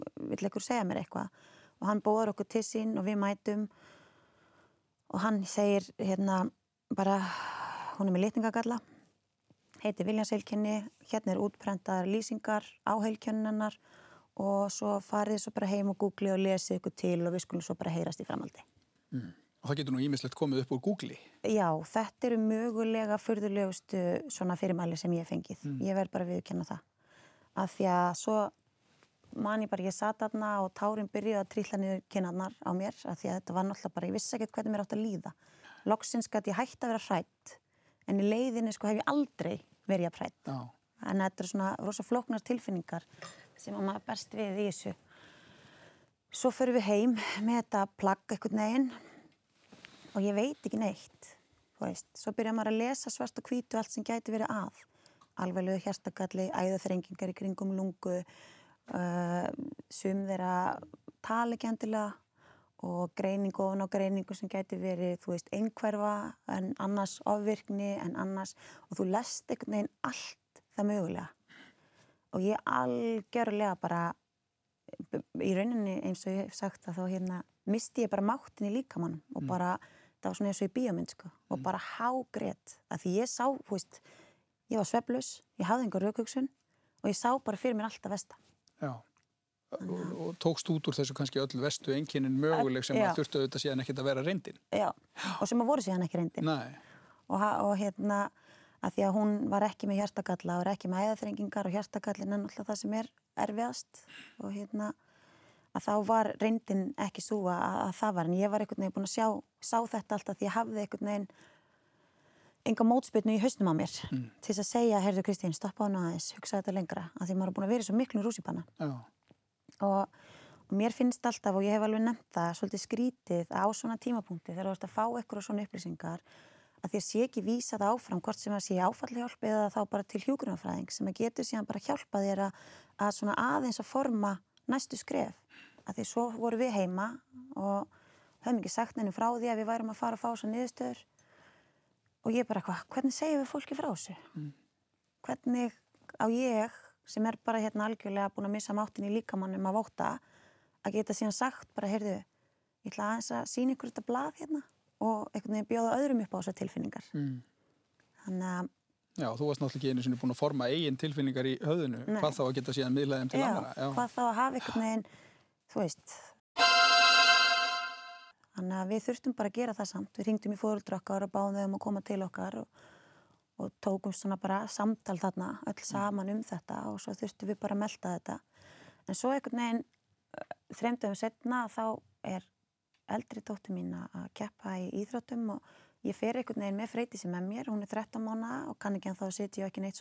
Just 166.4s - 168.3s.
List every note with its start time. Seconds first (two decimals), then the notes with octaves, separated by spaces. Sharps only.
166.57 F5 C6 E6 F6 G6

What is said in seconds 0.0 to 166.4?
Vill ekkur segja mér eitthvað og hann bóðar okkur til sín og við mætum. Og hann segir hérna bara, hún er með litningagalla heiti Viljanseilkenni hérna er útprentaðar lýsingar á heilkjönnunar og svo farið svo bara heim og googli og lesið ykkur til og við skulum svo bara heyrast í framaldi mm. Og það getur nú ímislegt komið upp úr googli Já, þetta eru mögulega förðulegustu svona fyrirmæli sem ég hef fengið. Mm. ég verð bara viðkjanna það. Af því að svo man ég bara, ég satt aðna og tárin byrjuði að trýlla niður kynarnar á mér af því að þetta var náttúrulega bara, ég vissi ekkert hvernig mér átt að líða loksins gæti ég hægt að vera hrætt en í leiðinni sko hef ég aldrei verið að hrætt Já. en þetta er svona rosa flóknar tilfinningar sem að maður best við í þessu svo förum við heim með þetta plagg eitthvað neginn og ég veit ekki neitt veist. svo byrjar maður að lesa svart og hvítu allt sem gæti verið að alveglegu hérstakalli, æðaþrengingar í kringum lungu sum þeirra tala ekki endilega og greiningu ofan á greiningu sem gæti verið, þú veist, einhverfa en annars ofvirkni en annars og þú lest einhvern veginn allt það mögulega og ég algjörlega bara í rauninni eins og ég hef sagt að þá hérna misti ég bara máttin í líkamann og mm. bara, það var svona eins og í bíómynd sko, og mm. bara hágrét að því ég sá, þú veist, ég var sveflus ég hafði einhver raukugsun og ég sá bara fyrir mér alltaf vestan Já. Og, og tókst út úr þessu kannski öll vestu enginin möguleg sem að þurftu auðvitað síðan ekkert að vera reyndin. Já, og sem að voru síðan ekki reyndin. Og, og hérna að því að hún var ekki með hjertakalla og ekki með æðaþrengingar og hjertakallin er náttúrulega það sem er erfiðast. Og hérna að þá var reyndin ekki svo að, að það var. En ég var einhvern veginn búin að sjá sá þetta alltaf því ég hafði einhvern veginn enga mótspilnu í hausnum á mér mm. til þess að segja, herðu Kristín, stoppa á hana aðeins hugsa þetta lengra, að því maður er búin að vera svo miklu rúsipanna og, og mér finnst alltaf, og ég hef alveg nefnt það svolítið skrítið á svona tímapunkti þegar þú ert að fá eitthvað svona upplýsingar að þér sé ekki vísa það áfram hvort sem að sé áfallhjálp eða þá bara til hjúgrunafræðing sem að getur síðan bara hjálpa þér að, að svona aðeins að forma næstu skref. Að því svo voru við heima og höfum ekki sagt nefnum frá því að við værum að fara að fá svo niðurstöður og ég bara, hva, hvernig segjum við fólki frá þessu? Mm. Hvernig á ég sem er bara hérna algjörlega búin að missa máttin í líkamannum að vóta að geta síðan sagt bara, heyrðu, ég ætla aðeins að sína ykkur þetta blað hérna og einhvern veginn bjóða öðrum upp á þessar tilfinningar. Mm. Þannig að Já, þú varst náttúrulega ekki einu sinni búin að forma eigin tilfinningar í höfðinu, Nei. hvað þá að geta síðan miðlaðum til andra. Já, hvað þá að hafa einhvern veginn, þú veist,